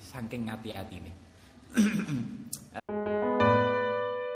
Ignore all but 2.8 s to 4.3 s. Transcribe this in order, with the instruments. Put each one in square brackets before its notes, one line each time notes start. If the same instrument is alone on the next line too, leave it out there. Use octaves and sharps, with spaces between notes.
[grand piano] G#3
G#3
B3
A2 B4 D5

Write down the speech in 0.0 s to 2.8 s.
saking ngati-atine. Eh